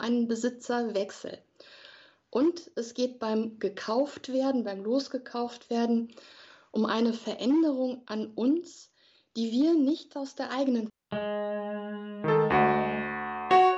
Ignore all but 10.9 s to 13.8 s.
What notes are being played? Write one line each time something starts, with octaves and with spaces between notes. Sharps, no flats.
G#3
D#3 A4
D2 F#4
F#4 C#5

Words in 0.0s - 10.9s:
einen Besitzerwechsel. Und es geht beim gekauft werden, beim losgekauft werden, um eine Veränderung an uns, die wir nicht aus der eigenen